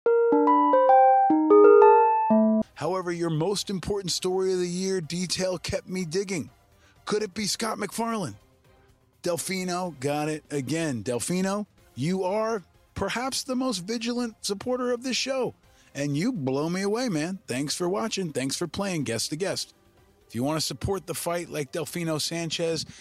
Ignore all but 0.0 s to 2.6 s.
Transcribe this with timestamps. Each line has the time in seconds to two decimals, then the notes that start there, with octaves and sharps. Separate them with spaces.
0.06 A#4
0.32 D4
0.47 B5
0.73 C5
0.89 G5
1.30 D#4
1.50 G#4
1.64 A#4
1.82 A5
2.30 A3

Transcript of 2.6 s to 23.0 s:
However, your most important story of the year detail kept me digging. Could it be Scott MacFarlane? Delfino got it again. Delfino, you are perhaps the most vigilant supporter of this show. And you blow me away, man. Thanks for watching. Thanks for playing Guess the Guest. If you want to support the fight like Delfino Sanchez,